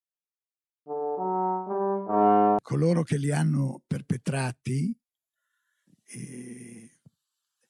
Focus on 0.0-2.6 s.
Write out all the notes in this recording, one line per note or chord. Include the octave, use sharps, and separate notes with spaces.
D3
F#3
G3
G#2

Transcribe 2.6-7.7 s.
coloro che li hanno perpetrati eh,